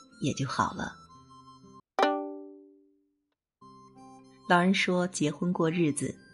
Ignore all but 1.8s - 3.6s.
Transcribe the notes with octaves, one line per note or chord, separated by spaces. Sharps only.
D4 G4